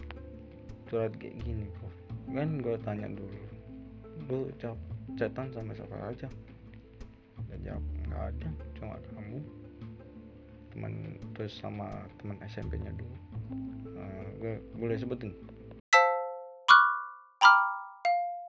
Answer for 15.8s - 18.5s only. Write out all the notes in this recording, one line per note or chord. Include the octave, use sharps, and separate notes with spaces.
C5 F5 A5 E6 B6
B5 C#6 D6 F6 F#6
G5 A#5 B5 D6 F6
F5